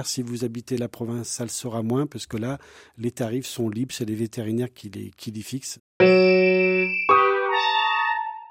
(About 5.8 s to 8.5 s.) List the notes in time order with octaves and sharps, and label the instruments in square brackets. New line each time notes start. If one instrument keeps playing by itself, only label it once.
[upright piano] F#3 [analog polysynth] D7 E7
[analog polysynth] G4 B4 [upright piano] C#6 D#6
[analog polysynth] A5 A#5